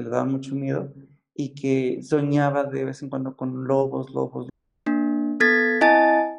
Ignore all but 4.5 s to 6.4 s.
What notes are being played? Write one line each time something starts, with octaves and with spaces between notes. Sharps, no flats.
A#3 D4
B3 A4 G#6 A6 B6
C4 E4 D#5 G#5 A5 A6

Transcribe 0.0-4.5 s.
le daba mucho miedo y que soñaba de vez en cuando con lobos, lobos,